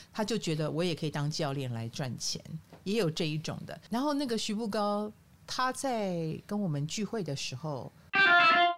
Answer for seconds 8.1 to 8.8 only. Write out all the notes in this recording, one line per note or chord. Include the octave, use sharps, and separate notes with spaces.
G4
F4
E4
F4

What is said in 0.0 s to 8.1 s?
他就觉得我也可以当教练来赚钱，也有这一种的。然后那个徐步高，他在跟我们聚会的时候，